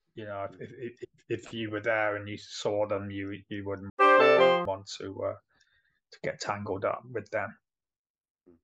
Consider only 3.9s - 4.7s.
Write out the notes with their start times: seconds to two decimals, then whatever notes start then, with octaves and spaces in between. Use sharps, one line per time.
3.99 D4 G4 C5
4.18 C3 A4 D5
4.37 F3 G4 C5